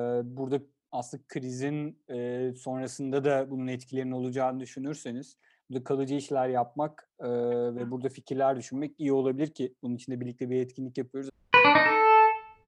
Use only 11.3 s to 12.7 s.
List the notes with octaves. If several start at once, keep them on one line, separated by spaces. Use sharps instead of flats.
B4
D4
D#4
A4